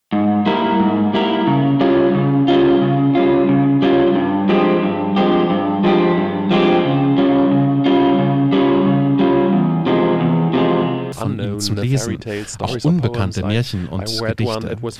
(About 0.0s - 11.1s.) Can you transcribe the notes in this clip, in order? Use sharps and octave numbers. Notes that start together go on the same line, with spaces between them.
G#2
G3 A#3 E4 A#4
G#2
G3 A#3 E4 A#4
C#3
G3 C#4 F4
C#3
G3 C#4 F4
C#3
G3 C#4 F4
C#3
G3 C#4 F4
G2
F3 G#3 C4 G4
G2
F3 G#3 C4 G4
G2
F3 G#3 C4 G4
G2
F3 G#3 C4 G4
C#3
G3 C#4 F4
C#3
G3 C#4 F4
C#3
G3 C#4 F4
C#3
G3 C#4 F4
E2
C3 F3 G#3
E2
C3 F3 G#3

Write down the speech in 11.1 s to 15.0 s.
von ihm unknown, zu uh, lesen. fairy tales, Auch unbekannte poems. I- Märchen und Gedichte.